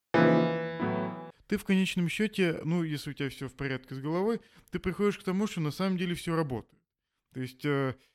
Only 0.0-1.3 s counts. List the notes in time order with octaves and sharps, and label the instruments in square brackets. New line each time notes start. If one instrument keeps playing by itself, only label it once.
[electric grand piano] C#3 F3 A#3 D#4 [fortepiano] E3
[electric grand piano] A2 F#3 B3 E4